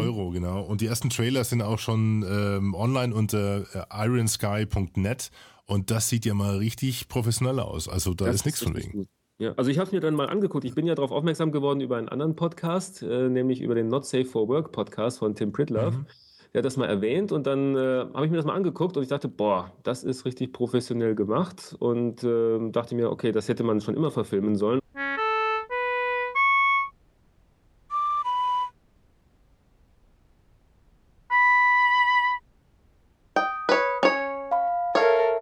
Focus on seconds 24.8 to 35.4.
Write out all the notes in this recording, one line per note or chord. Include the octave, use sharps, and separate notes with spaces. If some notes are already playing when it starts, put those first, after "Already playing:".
C#4
A4
B4
C#6
D6
B5
B5
G5 D#6
B4 C#5
C#4 C#5
F5 B5
A4 A#4 C#5 E5 F5